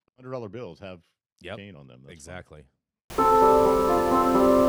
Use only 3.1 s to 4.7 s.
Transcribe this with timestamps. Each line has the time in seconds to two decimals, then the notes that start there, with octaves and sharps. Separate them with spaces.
3.18 C4 A4
3.42 G3
3.65 G3
3.88 F4
4.11 C4
4.34 G3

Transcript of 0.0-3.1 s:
hundred dollar bills have Yep. cocaine on them. That's funny. Exactly.